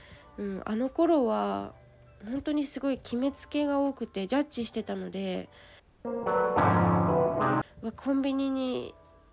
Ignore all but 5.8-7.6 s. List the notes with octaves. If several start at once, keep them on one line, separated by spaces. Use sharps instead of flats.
A#3 C5
F#3 A4 B4 D5 F#5
F2 G#2 B2 D3 F3 C#4
F#4 B4 E5
C3 G#3 D4 D#4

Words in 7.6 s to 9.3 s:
コンビニに